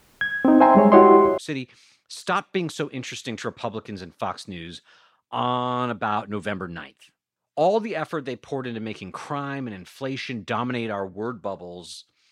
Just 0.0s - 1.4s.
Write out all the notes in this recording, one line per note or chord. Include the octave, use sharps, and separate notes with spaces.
G#6
C4 D#4
C5 E5 G5 G#5 A#5 C6
G3 G#3 C#5
E4 F#4 G4 C#5 D#5 C6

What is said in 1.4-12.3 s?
City stopped being so interesting to Republicans and Fox News on about November 9th. all the effort they poured into making crime and inflation dominate our word bubbles